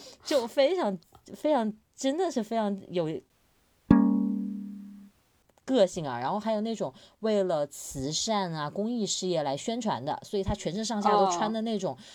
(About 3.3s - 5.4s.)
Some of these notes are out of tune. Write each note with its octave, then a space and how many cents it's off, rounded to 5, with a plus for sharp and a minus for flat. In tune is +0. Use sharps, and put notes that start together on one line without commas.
G3 +40 A#3 +0 C#4 +0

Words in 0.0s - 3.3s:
就非常非常真的是非常有